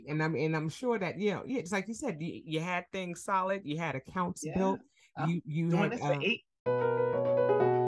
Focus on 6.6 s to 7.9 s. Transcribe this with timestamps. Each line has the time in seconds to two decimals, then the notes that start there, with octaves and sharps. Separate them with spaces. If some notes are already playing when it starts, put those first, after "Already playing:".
6.66 B2 B4
6.81 A#4
6.97 B4
7.13 B2 C#5
7.25 C#5
7.37 B4
7.49 G#4
7.60 B2 F#4